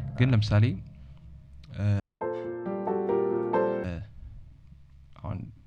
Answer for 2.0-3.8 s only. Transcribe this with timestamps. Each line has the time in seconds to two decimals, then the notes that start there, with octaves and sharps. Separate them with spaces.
2.21 A#2 A4 C5
2.44 A#2
2.66 G3 G4
2.87 G3 F#4 A4
3.09 A#2 G4 A#4
3.31 A#2
3.53 G3 A4 C5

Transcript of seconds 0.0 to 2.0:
ግን ለምሳሌ